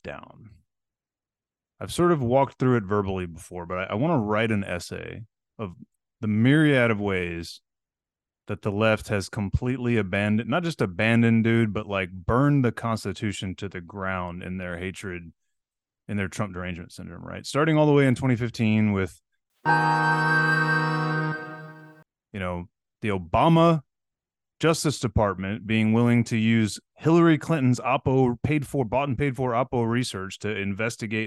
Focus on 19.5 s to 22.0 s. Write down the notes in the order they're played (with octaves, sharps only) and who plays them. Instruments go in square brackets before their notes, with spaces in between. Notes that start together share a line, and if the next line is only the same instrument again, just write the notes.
[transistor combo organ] D#3 [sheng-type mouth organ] B3 F#4 E6 [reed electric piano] G#5 A#5 [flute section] G6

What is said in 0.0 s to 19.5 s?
down. I've sort of walked through it verbally before, but I, I want to write an essay of the myriad of ways that the left has completely abandoned, not just abandoned, dude, but like burned the Constitution to the ground in their hatred, in their Trump derangement syndrome, right? Starting all the way in 2015 with,